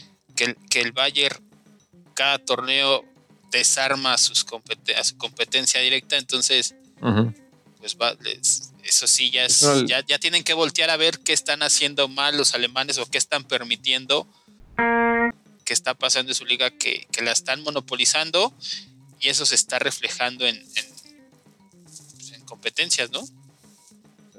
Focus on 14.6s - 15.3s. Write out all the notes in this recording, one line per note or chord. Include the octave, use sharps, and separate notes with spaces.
A#3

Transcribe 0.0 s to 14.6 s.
que, el, Bayern cada torneo desarma sus a su competencia directa, entonces pues eso sí ya, es, ya, ya tienen que voltear a ver qué están haciendo mal los alemanes o qué están permitiendo